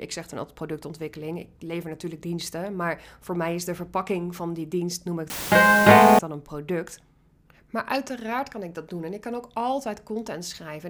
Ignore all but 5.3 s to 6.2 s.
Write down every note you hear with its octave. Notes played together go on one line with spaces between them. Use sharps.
G#3 C5
G#3 A3 B3